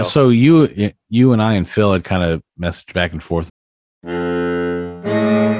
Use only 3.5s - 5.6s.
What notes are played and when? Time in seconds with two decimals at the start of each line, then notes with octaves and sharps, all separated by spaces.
4.05 F2
5.04 A2 G#3